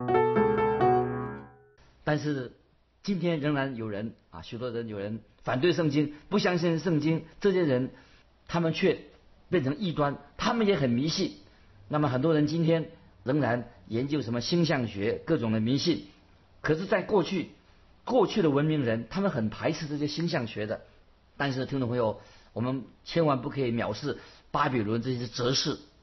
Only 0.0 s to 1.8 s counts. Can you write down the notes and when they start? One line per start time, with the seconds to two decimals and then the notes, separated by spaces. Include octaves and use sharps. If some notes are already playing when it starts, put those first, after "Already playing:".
Already playing: B2
0.08 F#4
0.14 A4
0.36 C#2 A4
0.58 A4
0.80 B2 F#4